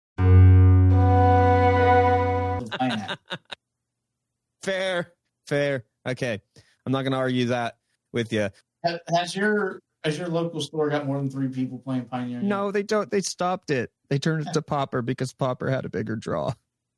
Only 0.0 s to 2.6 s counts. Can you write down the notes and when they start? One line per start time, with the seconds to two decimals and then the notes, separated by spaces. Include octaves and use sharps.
0.18 F#2
0.96 B3
1.76 B4 D#5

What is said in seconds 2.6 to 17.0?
the planet. fair, fair. Okay, I'm not going to argue that with you. Has your has your local store got more than three people playing Pioneer? No, they don't. They stopped it. They turned it to Pauper because Pauper had a bigger draw.